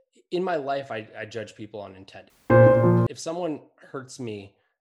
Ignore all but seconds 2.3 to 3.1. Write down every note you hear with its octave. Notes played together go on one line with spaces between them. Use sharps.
A#2 C5
A#2
F3